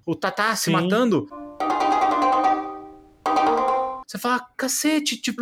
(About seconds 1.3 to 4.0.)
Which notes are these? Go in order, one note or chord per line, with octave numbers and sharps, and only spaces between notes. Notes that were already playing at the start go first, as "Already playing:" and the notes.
Already playing: D4 F4
D#4 G4
F4 G#4
D#4 G4
F4 G#4
D#4 G4
D4 F4
C4
C4 D#4
D#4 G4
D#4 G4
D#4 G4
A#3
C4
C4